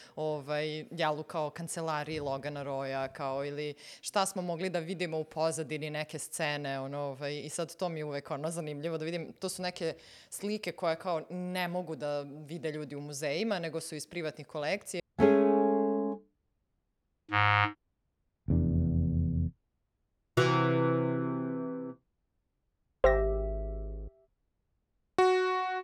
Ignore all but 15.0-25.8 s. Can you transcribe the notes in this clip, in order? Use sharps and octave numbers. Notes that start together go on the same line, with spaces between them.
G#3 A3 C#4 G#4
G#2
F1 E2 D4
C3 E3 F#4
G#1 G4 C5 E5 A#6
F#4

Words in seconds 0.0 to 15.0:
ovaj, jelu kao kancelariji Logana Roya, kao ili šta smo mogli da vidimo u pozadini neke scene, ono, ovaj, i sad to mi je uvek ono zanimljivo da vidim, to su neke slike koje kao ne mogu da vide ljudi u muzejima, nego su iz privatnih kolekcija